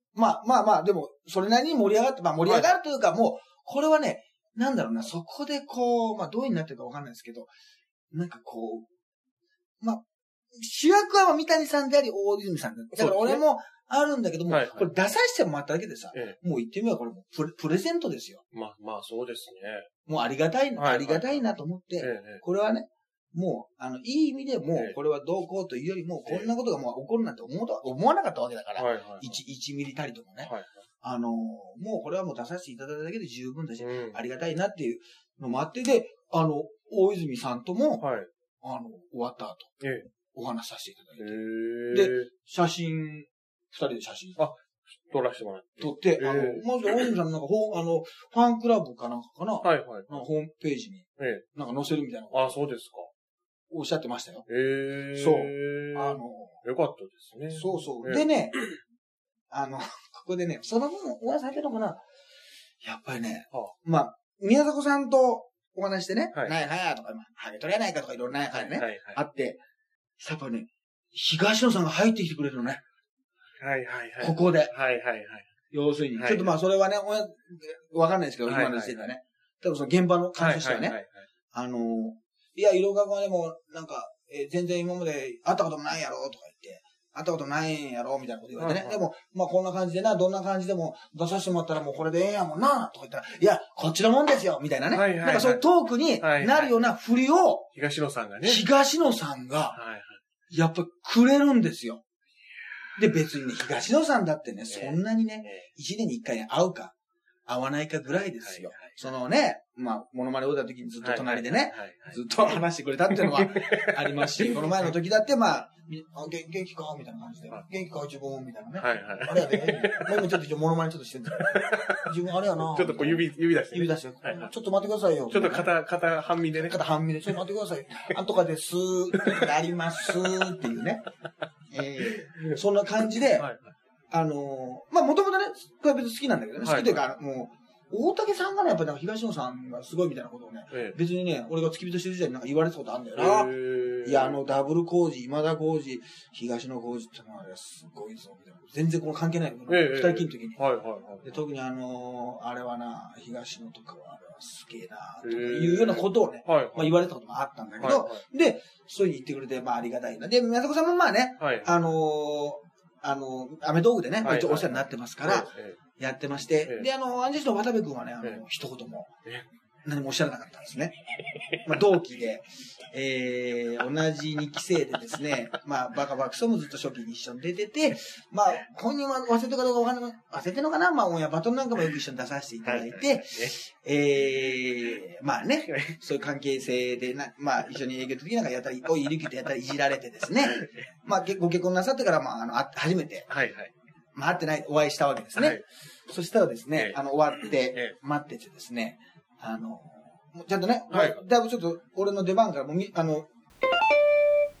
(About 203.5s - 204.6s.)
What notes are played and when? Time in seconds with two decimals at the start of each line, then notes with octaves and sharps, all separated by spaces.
203.63 C5
203.72 F5
203.81 A5
203.90 D5